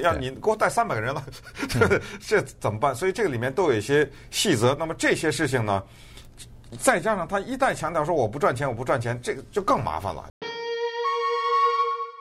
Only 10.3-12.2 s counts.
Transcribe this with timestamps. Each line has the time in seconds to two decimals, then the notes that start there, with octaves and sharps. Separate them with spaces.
10.43 A#4
11.04 C#6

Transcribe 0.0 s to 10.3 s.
要你给我带三百个人了，这怎么办？所以这个里面都有一些细则。那么这些事情呢？再加上他一旦强调说我不赚钱，我不赚钱，这个就更麻烦了。